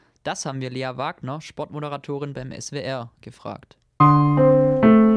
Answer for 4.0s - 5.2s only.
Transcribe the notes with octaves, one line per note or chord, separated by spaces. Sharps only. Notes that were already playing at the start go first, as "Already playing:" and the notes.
Already playing: D3 C6 D#6
C4
A3